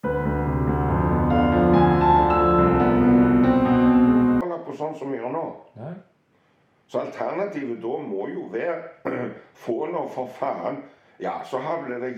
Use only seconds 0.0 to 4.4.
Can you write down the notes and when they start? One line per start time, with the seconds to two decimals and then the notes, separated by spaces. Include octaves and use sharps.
0.03 D2 B4
0.25 D2
0.46 C3
0.67 D2
0.88 F2
1.09 B3
1.30 D3 F5
1.52 F3
1.73 D2 G#5
1.94 D2
2.01 A5
2.16 D3
2.30 E6
2.37 F3
2.58 C2
2.80 B3
3.01 B2
3.22 B3
3.43 C4
3.65 B2
3.85 C4
4.07 G#3